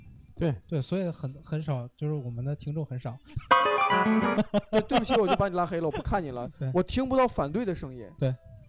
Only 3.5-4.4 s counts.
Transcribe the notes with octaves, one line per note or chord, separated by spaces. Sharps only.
C5 F5 B5 C#6 D#6
G#4 D5
G5 D6
F#3 G#3 B5
A3
G3 B3 G#4 A#4 D5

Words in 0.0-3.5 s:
对，对，所以很很少，就是我们的听众很少。